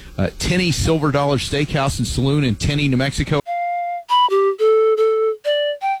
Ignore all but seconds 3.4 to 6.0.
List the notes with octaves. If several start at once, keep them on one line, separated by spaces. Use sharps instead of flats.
F5
B5
G4
A4
A4
D5
G5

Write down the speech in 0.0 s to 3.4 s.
uh, Tinnie Silver Dollar Steakhouse and Saloon in Tinnie, New Mexico.